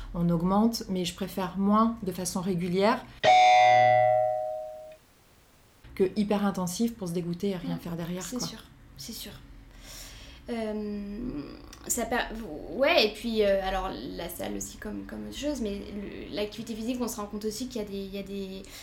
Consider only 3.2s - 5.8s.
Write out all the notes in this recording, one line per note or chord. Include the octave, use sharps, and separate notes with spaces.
D#5 F#5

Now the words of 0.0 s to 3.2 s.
on augmente, mais je préfère moins de façon régulière